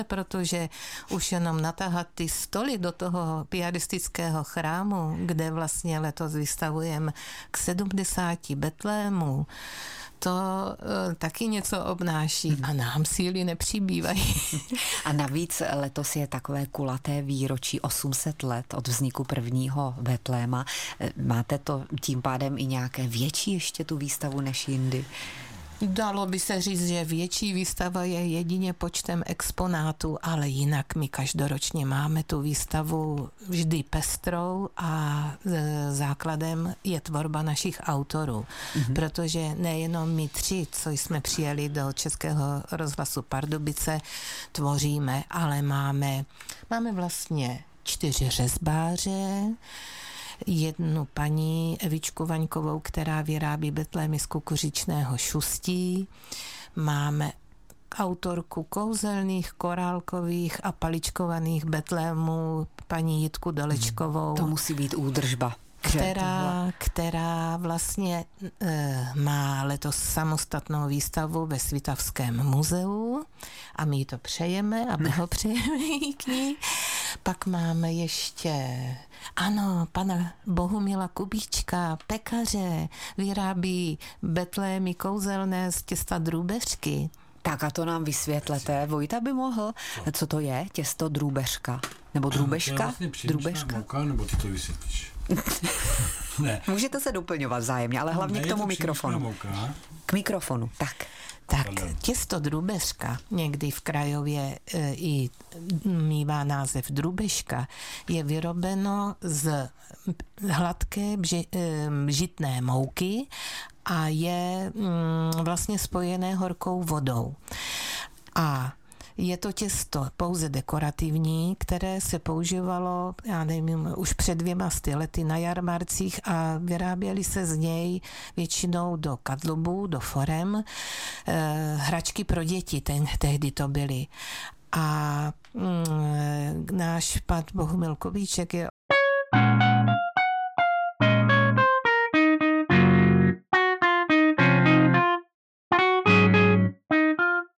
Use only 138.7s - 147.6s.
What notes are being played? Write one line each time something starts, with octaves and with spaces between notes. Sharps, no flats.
C#5
A#2 G#3 C#4 F#5
F#5
F5
F#5
F5
A#2 G#3 C#4 D#5
C#5
C5
A#4
D#4
D#4
F#2 C#3 F#3 A#3 F4
F#4
F4
D#4
C3 F3 C4 C#4
D#4
F4
F4
F#4
G#2 F#3 C#4 G#4
G#4
D#4
F4